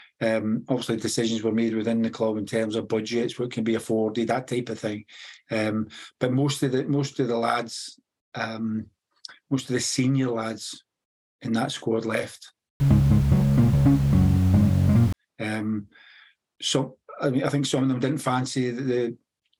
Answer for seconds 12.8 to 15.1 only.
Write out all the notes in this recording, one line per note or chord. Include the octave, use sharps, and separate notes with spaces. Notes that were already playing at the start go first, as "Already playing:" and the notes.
Already playing: C#3
C#2 G#2 G#3
G#2 G#3
C#2 F#3
A#2 A#3
C#2
C#3 C#4
F#2 F#3
F#1 G#2 G#3
G#3
A#2 A#3